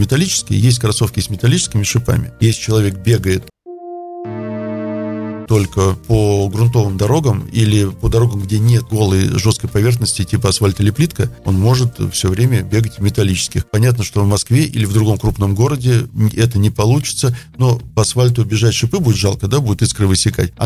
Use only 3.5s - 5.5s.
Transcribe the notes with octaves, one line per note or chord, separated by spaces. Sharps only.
F4
A2 D#4